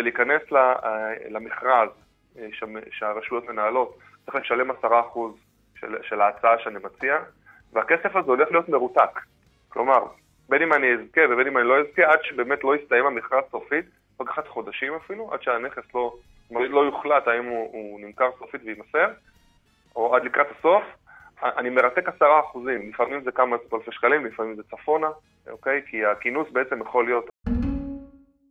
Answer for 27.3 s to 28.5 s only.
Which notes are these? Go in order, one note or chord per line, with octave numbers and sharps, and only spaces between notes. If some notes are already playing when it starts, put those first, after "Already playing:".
A#3
B3
C#4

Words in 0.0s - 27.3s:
להיכנס אה, למכרז אה, שהרשויות מנהלות, צריך לשלם 10% של, של ההצעה שאני מציע, והכסף הזה הולך להיות מרותק. כלומר, בין אם אני אזכה ובין אם אני לא אזכה, עד שבאמת לא יסתיים המכרז סופית, יכול לקחת חודשים אפילו, עד שהנכס לא, לא יוחלט האם הוא, הוא נמכר סופית ויימסר, או עד לקראת הסוף, אני מרתק עשרה אחוזים, לפעמים זה כמה עשרות אלפי שקלים, לפעמים זה צפונה, אוקיי? כי הכינוס בעצם יכול להיות